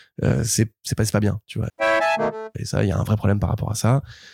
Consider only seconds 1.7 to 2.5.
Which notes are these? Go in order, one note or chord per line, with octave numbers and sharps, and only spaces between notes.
E4 C#5 E5 G5
E5 G#5 A5
B2 D#3 A3 A#3
A3